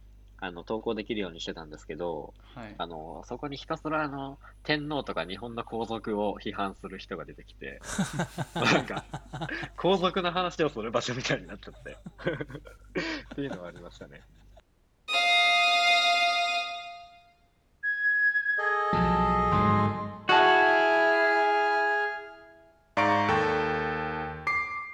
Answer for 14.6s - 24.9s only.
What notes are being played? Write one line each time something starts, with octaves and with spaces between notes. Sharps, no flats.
F5 D#6
G#6
G#4 A4 D#5
B1 F3 F#3 A5
G1 G#2 F#3 C6
E4 F#4 G#4 D#5 G#5 A5 F6
G#2 D5 F5 A#5 C#6 D7
D#2 A4 G5
D6 C7